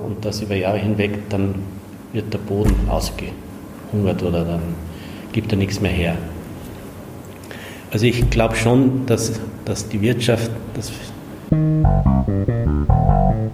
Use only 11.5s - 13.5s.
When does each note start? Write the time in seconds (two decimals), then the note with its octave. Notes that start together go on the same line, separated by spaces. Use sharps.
11.52 D#3
11.84 F#1
12.05 C2
12.28 G2
12.48 A#2
12.66 D2
12.89 D#1
13.08 F#1
13.30 A2